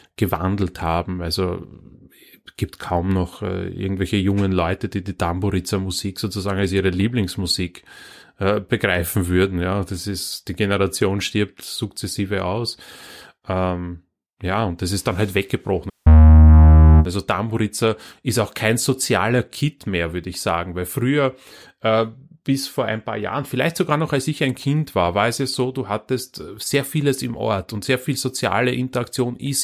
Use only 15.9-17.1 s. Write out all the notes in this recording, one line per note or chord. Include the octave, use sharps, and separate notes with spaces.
D#2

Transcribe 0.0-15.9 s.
gewandelt haben. Also gibt kaum noch äh, irgendwelche jungen Leute, die die Tamburica Musik sozusagen als ihre Lieblingsmusik äh, begreifen würden. Ja, das ist, die Generation stirbt sukzessive aus. Ähm, ja, und das ist dann halt weggebrochen.